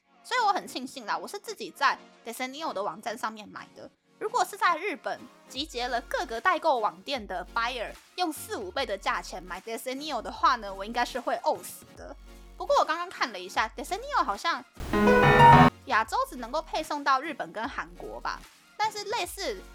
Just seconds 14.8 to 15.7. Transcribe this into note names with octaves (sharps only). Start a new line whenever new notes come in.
G#3
B4
F#1
A#5
E2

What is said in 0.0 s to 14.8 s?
所以我很庆幸啦，我是自己在 Desenio 的网站上面买的。如果是在日本集结了各个代购网店的 buyer，用四五倍的价钱买 Desenio 的话呢，我应该是会呕死的。不过我刚刚看了一下，Desenio 好像